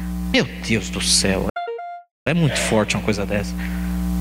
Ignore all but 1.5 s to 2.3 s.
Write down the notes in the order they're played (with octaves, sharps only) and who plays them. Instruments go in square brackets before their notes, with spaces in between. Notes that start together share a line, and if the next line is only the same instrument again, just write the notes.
[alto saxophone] F5
A#4
F5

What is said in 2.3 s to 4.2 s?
é muito forte uma coisa dessa.